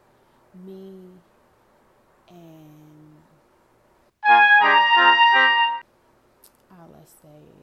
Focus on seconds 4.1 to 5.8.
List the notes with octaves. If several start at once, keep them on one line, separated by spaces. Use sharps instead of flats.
A#3 F4 G#5
G#3 D4 G4 A#5
G#3 C4 F4
C4 G4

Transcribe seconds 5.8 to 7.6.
I uh, let's say